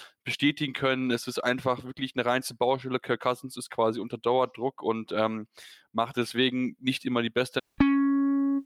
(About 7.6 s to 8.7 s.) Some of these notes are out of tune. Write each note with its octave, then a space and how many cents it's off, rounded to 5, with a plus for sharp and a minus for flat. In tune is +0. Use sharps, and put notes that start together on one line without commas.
C#4 +0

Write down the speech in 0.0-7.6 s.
bestätigen können. Es ist einfach wirklich eine reinste Baustelle. Kirk Cousins ist quasi unter Dauerdruck und ähm, macht deswegen nicht immer die beste